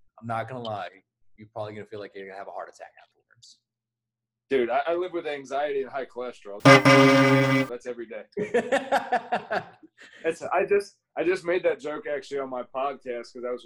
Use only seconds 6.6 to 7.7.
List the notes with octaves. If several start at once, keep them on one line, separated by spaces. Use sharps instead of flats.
C3
C3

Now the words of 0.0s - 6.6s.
I'm not gonna lie. You're probably gonna feel like you're gonna have a heart attack afterwards. Dude, I, I live with anxiety and high cholesterol.